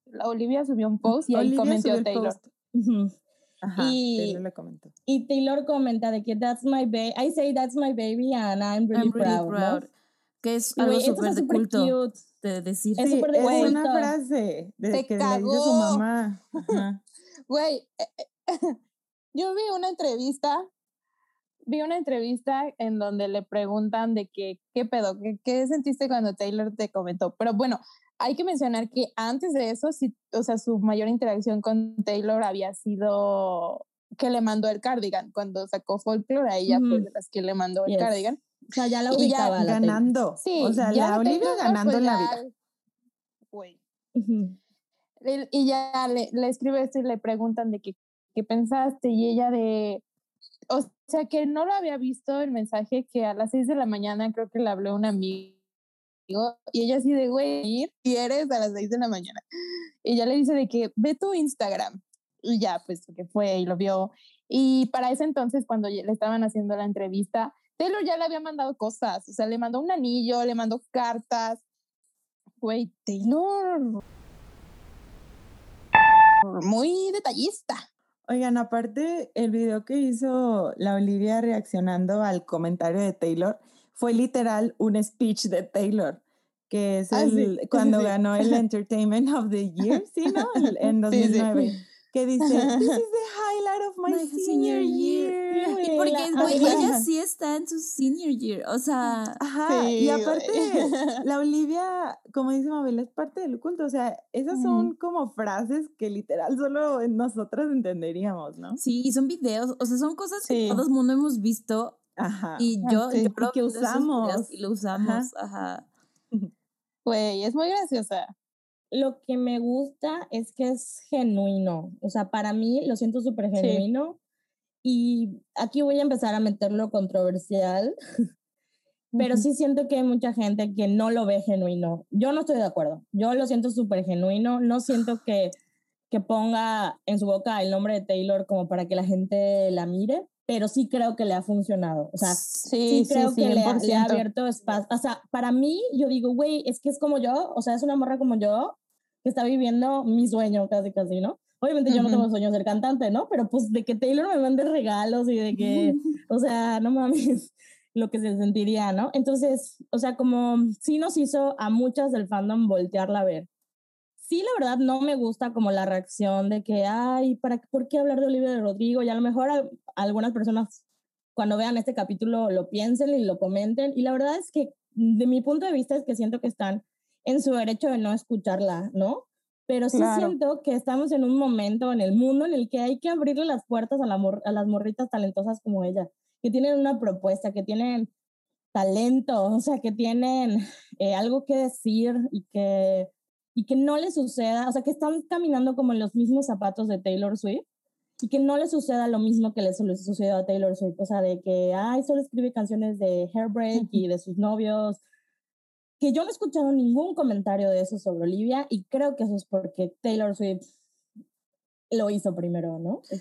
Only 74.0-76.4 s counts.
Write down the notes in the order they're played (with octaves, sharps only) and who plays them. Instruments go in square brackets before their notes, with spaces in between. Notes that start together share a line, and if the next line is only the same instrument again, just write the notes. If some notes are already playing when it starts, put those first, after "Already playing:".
[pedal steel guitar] A5